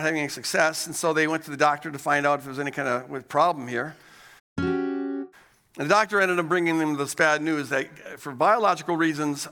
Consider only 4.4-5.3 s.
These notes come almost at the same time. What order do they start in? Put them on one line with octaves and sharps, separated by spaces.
C#4 F#4 G4